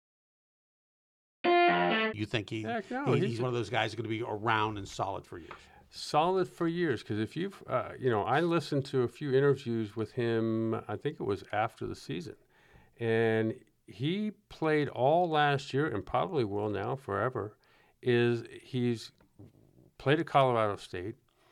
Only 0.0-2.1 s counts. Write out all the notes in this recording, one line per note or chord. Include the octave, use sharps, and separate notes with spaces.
F4
F2
A3